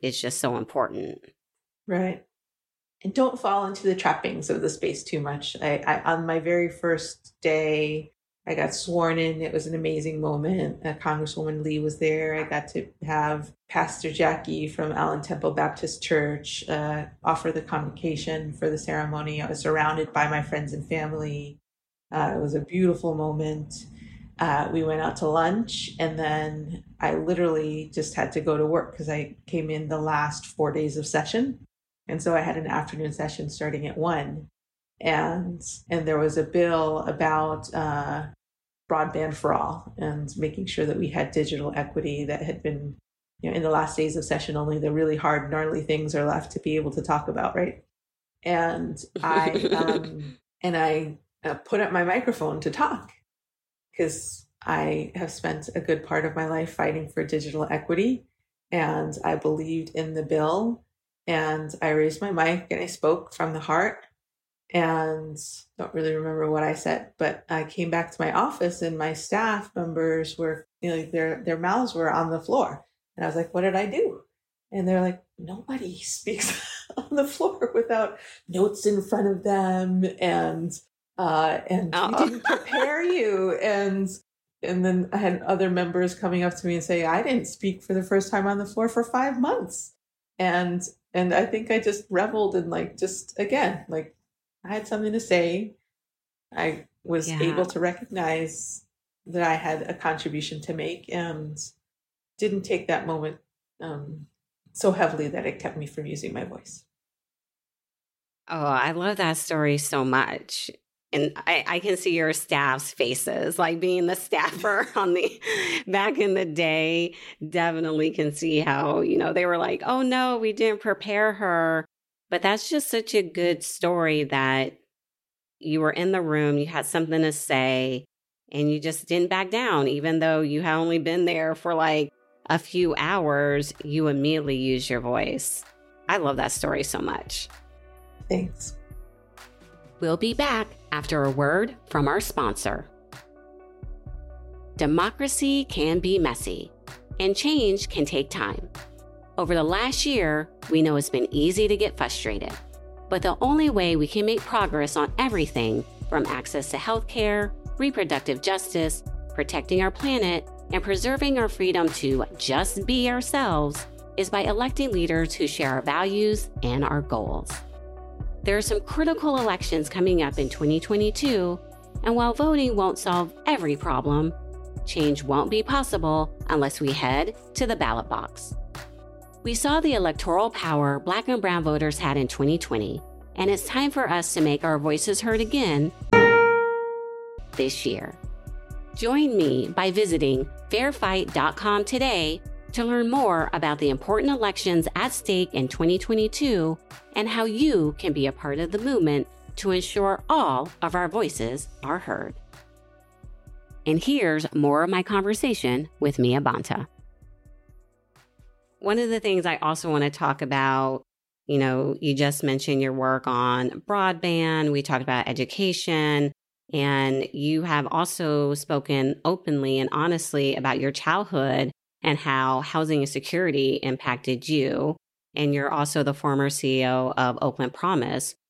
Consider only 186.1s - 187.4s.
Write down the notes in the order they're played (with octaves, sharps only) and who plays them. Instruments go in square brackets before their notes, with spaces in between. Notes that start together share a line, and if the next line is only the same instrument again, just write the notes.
[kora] A#4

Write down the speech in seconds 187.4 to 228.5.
this year. Join me by visiting fairfight.com today to learn more about the important elections at stake in 2022 and how you can be a part of the movement to ensure all of our voices are heard. And here's more of my conversation with Mia Bonta. One of the things I also want to talk about, you know, you just mentioned your work on broadband. We talked about education. And you have also spoken openly and honestly about your childhood and how housing insecurity impacted you. And you're also the former CEO of Oakland Promise,